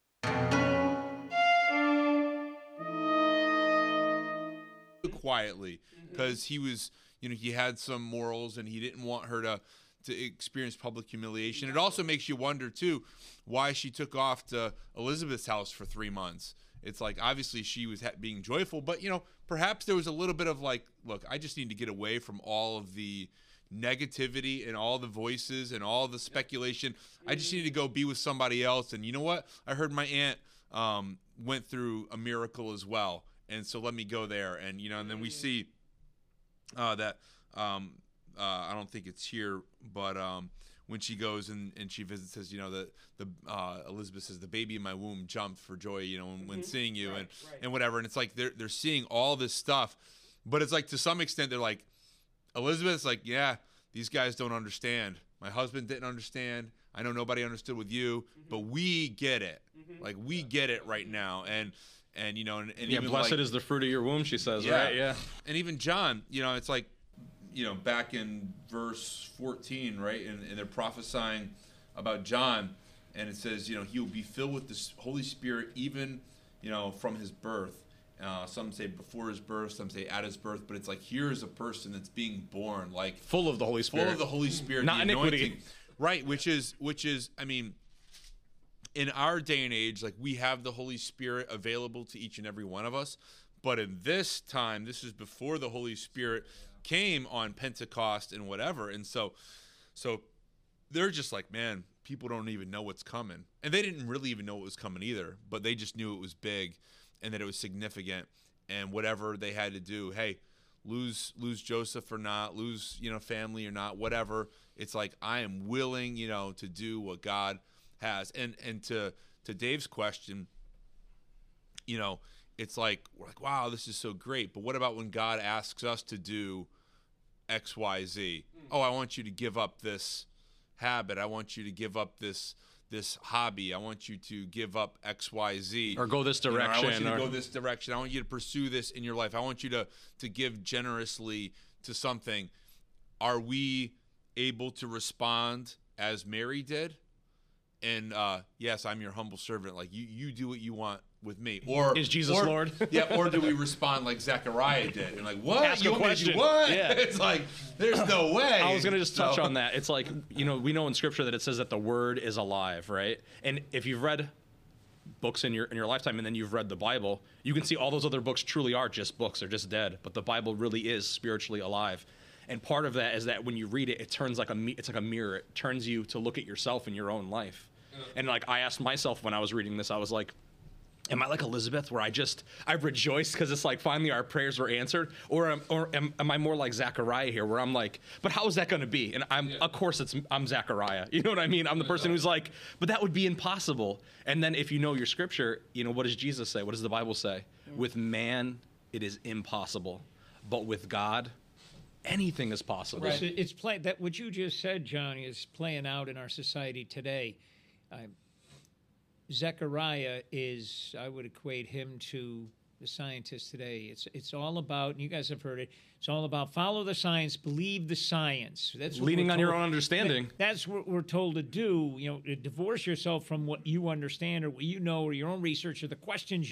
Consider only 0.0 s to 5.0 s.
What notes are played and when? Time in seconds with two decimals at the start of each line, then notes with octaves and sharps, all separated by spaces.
0.23 F2 B2
0.51 C#4 B4
1.32 F5
1.71 D4
2.79 E3 A3 D#4 D#5